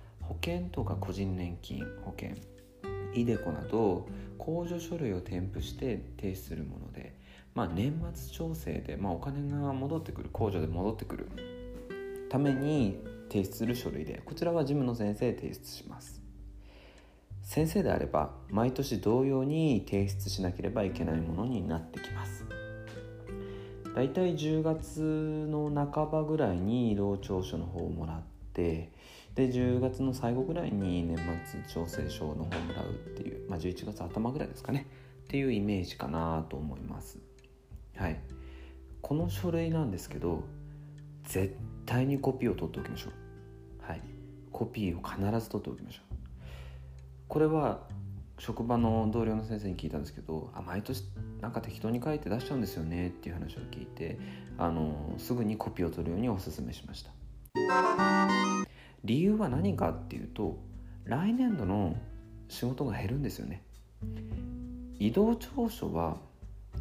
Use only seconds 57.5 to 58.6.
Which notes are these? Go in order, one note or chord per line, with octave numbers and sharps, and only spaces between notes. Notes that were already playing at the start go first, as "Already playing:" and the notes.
D4 F#4 G#4 A#5
F#3 C5 E6
A3 F4
G3 D4 D#4 G4 A#5
B3 B4 A#5 C6
D#6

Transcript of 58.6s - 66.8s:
理由は何かっていうと来年度の仕事が減るんですよね。移動調書は